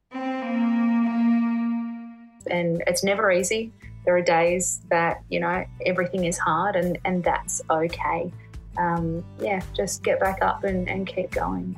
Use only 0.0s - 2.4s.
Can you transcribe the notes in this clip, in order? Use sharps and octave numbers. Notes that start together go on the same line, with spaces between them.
C4
A#3
A#3